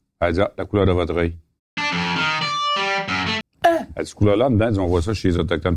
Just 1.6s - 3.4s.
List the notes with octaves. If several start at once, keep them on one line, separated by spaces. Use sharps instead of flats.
D4
F2
D#3
D5
G3
F#2
A3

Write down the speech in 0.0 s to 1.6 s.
Elle dit, ah, la couleur de votre œil.